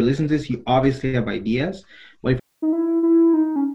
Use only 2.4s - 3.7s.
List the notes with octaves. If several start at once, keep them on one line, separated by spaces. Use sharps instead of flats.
D#4
E4
E4
D#4
C#4